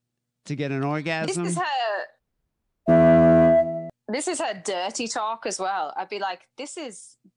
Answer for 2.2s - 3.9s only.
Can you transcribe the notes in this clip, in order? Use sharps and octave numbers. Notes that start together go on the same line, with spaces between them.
E2 E5